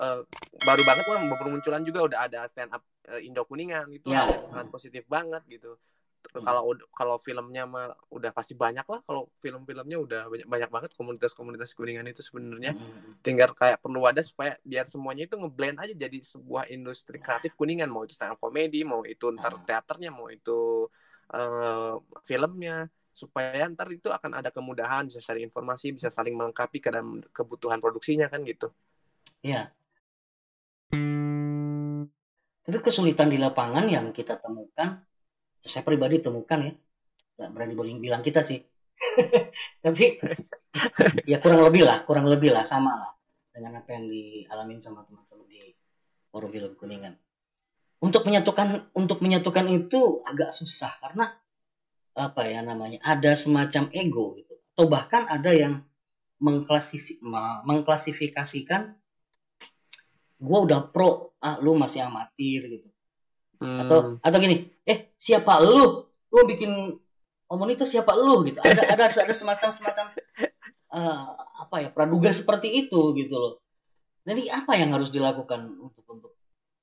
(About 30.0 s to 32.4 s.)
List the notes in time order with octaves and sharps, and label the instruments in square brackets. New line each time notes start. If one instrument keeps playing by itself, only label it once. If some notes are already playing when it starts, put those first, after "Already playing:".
[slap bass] D3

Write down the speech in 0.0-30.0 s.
uh, baru banget kan bermunculan juga udah ada stand up uh, Indo Kuningan itu yeah. sangat positif banget gitu Hmm. kalau kalau filmnya mah udah pasti banyak lah kalau film-filmnya udah banyak banyak banget komunitas-komunitas kuningan itu sebenarnya hmm. tinggal kayak perlu ada supaya biar semuanya itu ngeblend aja jadi sebuah industri kreatif kuningan mau itu stand up komedi mau itu ntar hmm. teaternya mau itu uh, filmnya supaya ntar itu akan ada kemudahan bisa saling informasi bisa saling melengkapi ke dalam kebutuhan produksinya kan gitu ya